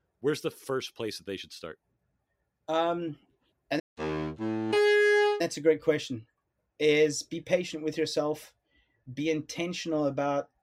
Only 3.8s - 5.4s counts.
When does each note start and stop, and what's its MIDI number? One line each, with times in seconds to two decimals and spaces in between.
4.00 4.29 39
4.40 4.73 45
4.73 5.36 68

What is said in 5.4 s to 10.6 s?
that's a great question. Is be patient with yourself, be intentional about